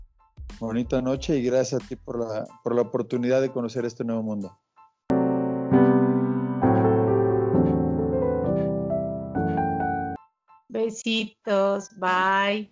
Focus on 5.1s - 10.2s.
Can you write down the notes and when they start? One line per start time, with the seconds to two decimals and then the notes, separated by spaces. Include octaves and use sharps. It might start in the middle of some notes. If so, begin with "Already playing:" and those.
Already playing: C3 F#3 A3 C4 D5
5.71 C3 G3 B3
6.62 A2 F#3 C4 G5
6.84 A4
7.08 G4
7.30 F#4
7.53 E2 D3 F#3 A3 C4
7.99 A4
8.13 C5
8.22 B4
8.43 C3 E3 G3 D5
8.90 E5
9.35 F#2 E3 A3 F#5
9.57 G5
9.80 F#5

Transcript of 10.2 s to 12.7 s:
Besitos. Bye.